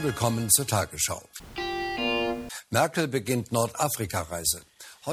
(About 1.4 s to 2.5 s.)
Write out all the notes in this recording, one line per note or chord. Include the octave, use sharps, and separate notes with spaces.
F4 G4
A#2 B3 F4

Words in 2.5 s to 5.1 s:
Merkel beginnt Nordafrika-Reise.